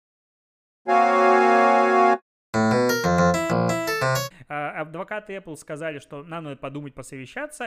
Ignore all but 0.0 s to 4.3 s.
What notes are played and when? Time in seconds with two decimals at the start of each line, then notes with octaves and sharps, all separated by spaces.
0.88 A#3 C4 F#4 C#5 F5 G#5
2.54 A2
2.71 B2
2.89 A#4
3.04 F2
3.19 F2
3.34 E4
3.50 A#1
3.69 E4
3.88 A4
4.02 C3
4.15 C#5